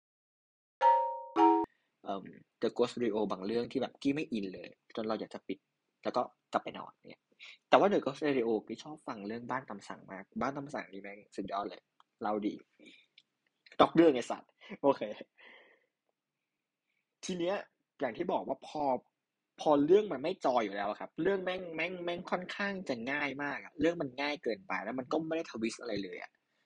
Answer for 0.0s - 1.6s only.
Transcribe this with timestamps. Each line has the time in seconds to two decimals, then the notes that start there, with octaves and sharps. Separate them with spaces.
0.81 C5 C#5 G#5 A#5
1.36 E4 G#4 F#5 G#5 A#5